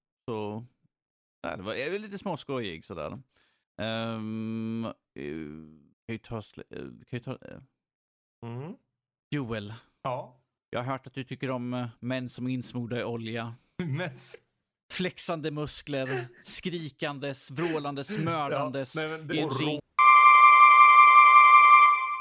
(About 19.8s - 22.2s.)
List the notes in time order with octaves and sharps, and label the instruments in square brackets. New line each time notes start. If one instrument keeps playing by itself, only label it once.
[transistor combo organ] C6 D6